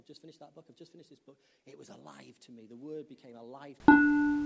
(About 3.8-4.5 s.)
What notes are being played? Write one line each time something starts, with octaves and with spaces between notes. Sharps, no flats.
D4